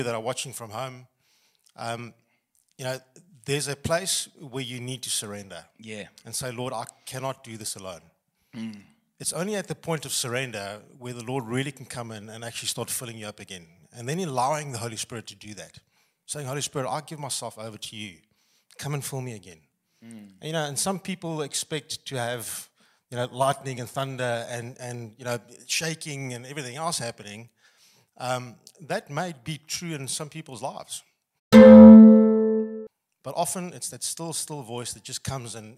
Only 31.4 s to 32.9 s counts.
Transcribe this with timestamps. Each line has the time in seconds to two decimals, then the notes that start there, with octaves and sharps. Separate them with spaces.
31.53 A3 C5